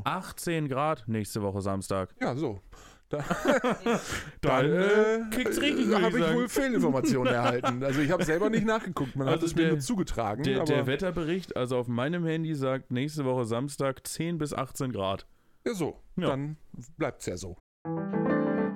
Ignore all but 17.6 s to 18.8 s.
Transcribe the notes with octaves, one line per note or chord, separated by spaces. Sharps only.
E3
G3
E3 A3
C4
A3 D4
G3
A3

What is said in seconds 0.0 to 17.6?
18 Grad nächste Woche Samstag. Ja, so. Da, Dann, äh, kickt's richtig, würd ich habe ich wohl Fehlinformationen erhalten. Also ich habe selber nicht nachgeguckt, man hat Also es mir nur zugetragen. Der, der Wetterbericht, also auf meinem Handy, sagt nächste Woche Samstag 10 bis 18 Grad. Ja, so, Ja. dann bleibt's ja so.